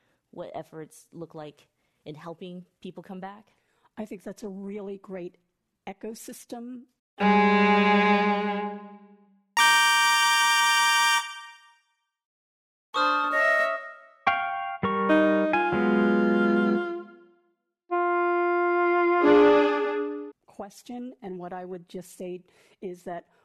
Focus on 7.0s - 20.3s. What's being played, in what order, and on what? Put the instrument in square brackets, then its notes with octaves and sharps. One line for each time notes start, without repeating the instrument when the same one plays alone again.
[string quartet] G3 G#3 G#4
[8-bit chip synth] A#5 D6 G6
[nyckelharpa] D4 C5 [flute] A5 [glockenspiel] C#6 D#6 F6
[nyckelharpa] C#5 E5 [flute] D#5
[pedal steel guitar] F5 G5 C#6
G3 A#4 C#6
[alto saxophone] D#4
[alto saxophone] F4 [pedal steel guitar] G#5
[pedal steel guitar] F#3 G#3 B3
[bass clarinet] F4
[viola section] D4 G#4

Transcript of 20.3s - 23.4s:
question. And what I would just say is that